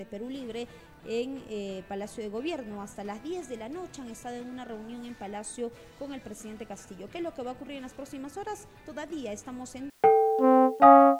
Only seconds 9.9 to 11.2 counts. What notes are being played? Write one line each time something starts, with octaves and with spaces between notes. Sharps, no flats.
A4 G5
C4
C#4 F5 G#5 D#6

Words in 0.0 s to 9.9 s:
de Perú Libre en eh, Palacio de Gobierno. Hasta las 10 de la noche han estado en una reunión en Palacio con el presidente Castillo. ¿Qué es lo que va a ocurrir en las próximas horas? Todavía estamos en